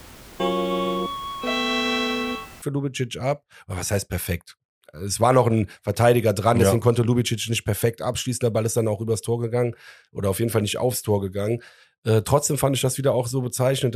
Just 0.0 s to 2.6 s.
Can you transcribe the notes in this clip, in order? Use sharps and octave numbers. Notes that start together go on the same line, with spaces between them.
F#3 C#4 F4 A#4 C#6
A3 B3 E5 G5